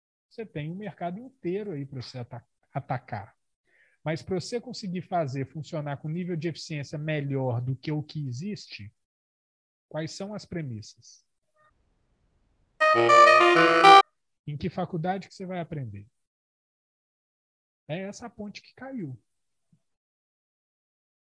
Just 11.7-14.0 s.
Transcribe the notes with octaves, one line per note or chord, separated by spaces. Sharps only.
D#5
A#2
D5
D#5
F4
E3
G4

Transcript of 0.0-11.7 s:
você tem um mercado inteiro aí para você atacar. Mas para você conseguir fazer funcionar com nível de eficiência melhor do que o que existe, quais são as premissas?